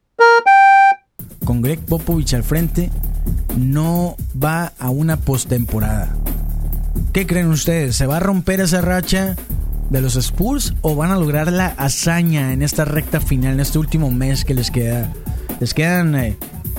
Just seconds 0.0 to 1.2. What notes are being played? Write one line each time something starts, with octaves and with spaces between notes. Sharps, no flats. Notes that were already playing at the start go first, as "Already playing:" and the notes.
A#4
G5